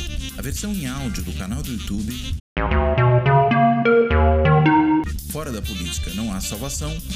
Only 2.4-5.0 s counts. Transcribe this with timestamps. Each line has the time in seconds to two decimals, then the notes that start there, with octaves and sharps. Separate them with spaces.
2.57 A1
2.71 D2
2.98 B2
3.26 C#3
3.51 A#3
3.85 A#4
4.10 D#2
4.45 D#3
4.66 D#4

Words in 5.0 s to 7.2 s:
Fora da Política Não Há Salvação,